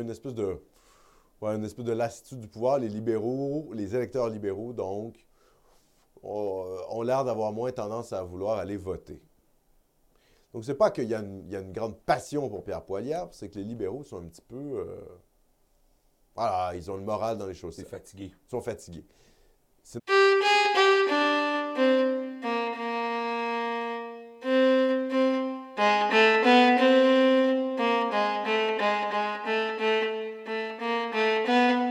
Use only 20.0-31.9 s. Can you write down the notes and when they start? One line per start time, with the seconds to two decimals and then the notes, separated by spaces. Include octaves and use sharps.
20.09 G4
20.42 G#4
20.76 G4
21.09 D4
21.76 C4
22.43 A#3
22.76 A#3
24.43 C4
25.10 C4
25.78 G#3
26.11 A3
26.44 B3
26.78 C4
27.78 A#3
28.12 G#3
28.45 A3
28.79 G#3
29.12 G#3
29.46 A3
29.79 A3
30.46 A3
30.80 A#3
31.13 A3
31.46 B3